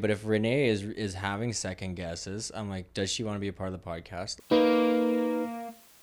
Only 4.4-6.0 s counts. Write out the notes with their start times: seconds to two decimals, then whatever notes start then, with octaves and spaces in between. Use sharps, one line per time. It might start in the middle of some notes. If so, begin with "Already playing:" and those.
4.51 A#3 D#4 B4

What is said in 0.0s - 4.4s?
But if Renee is is having second guesses, I'm like, does she want to be a part of the podcast?